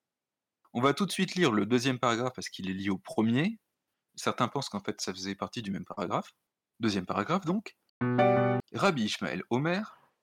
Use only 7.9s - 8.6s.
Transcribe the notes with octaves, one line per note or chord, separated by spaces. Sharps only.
B2
G3 D5 F#5
B2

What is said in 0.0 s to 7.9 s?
On va tout de suite lire le deuxième paragraphe parce qu'il est lié au premier. Certains pensent qu'en fait ça faisait partie du même paragraphe. Deuxième paragraphe donc.